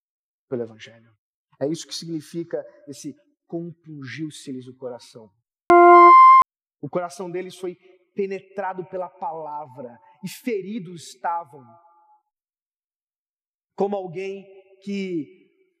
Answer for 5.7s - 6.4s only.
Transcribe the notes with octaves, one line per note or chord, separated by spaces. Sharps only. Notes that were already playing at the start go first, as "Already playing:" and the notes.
Already playing: F4
C6